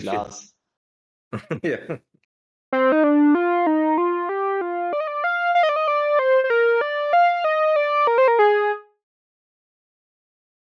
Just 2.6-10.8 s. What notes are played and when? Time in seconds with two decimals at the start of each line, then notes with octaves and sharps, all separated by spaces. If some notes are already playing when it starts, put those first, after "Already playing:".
2.73 C4
2.92 D#4
3.04 D4
3.35 F4
3.67 D#4
3.98 F4
4.29 G4
4.61 F4
4.93 D5
5.00 D#5
5.07 D5
5.24 F5
5.55 F5
5.63 D#5
5.69 D5
5.76 D#5
5.88 D5
6.19 C5
6.44 C5
6.50 A#4
6.81 D5
7.13 F5
7.44 D#5
7.76 D5
8.07 A#4
8.18 C5
8.28 A#4
8.39 G#4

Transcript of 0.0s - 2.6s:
Glas. ja.